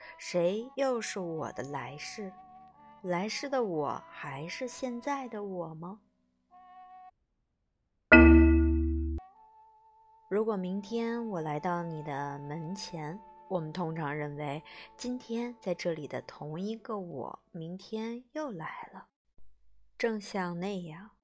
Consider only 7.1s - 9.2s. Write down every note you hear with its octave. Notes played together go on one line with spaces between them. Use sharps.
D2 B3 E4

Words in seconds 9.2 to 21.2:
如果明天我来到你的门前，我们通常认为今天在这里的同一个我，明天又来了，正像那样。